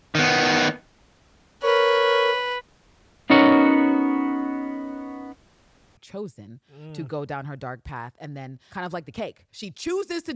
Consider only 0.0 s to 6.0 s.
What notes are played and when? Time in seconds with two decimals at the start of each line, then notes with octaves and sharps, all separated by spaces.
0.15 D#3 B3
1.63 A#4 B4 C#5
3.30 B3 C#4 D#4 F#4 A#4 C#5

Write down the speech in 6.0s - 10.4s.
chosen to mm. go down her dark path, and then kind of like the cake, she chooses to